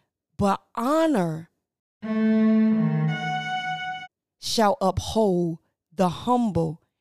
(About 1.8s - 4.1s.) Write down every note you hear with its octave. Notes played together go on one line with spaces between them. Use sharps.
A3
D#3
F#5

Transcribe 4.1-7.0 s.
shall uphold the humble